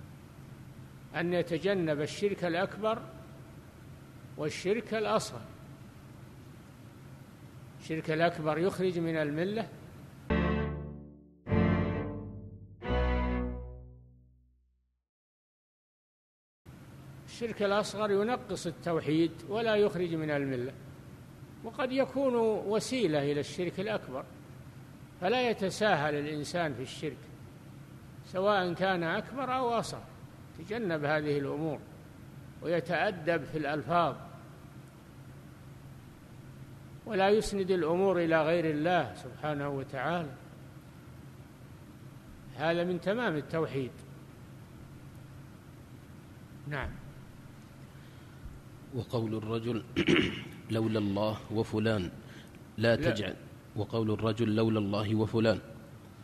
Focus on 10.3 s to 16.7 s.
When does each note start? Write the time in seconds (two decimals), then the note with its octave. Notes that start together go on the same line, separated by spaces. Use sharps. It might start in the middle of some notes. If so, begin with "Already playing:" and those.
Already playing: D2 D3 F3 A3
11.47 G#1 F#2 D3 F3 A3
12.84 B1 B2 F#3 B3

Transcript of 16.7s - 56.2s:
الشرك الأصغر ينقص التوحيد ولا يخرج من الملة. وقد يكون وسيلة إلى الشرك الأكبر. فلا يتساهل الإنسان في الشرك سواء كان أكبر أو أصغر تجنب هذه الأمور ويتأدب في الألفاظ. ولا يسند الأمور إلى غير الله سبحانه وتعالى. هذا من تمام التوحيد. نعم. وقول الرجل لولا الله وفلان. لا تجعل. وقول الرجل لولا الله وفلان.